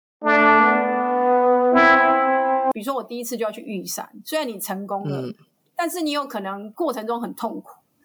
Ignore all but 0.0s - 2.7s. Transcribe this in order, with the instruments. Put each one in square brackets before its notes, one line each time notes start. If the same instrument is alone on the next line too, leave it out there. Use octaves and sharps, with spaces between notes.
[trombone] A3 [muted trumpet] D4
[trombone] B3
[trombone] C4 [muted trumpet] E4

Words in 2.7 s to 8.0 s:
比如说我第一次就要去玉山，虽然你成功了，嗯、但是你有可能过程中很痛苦，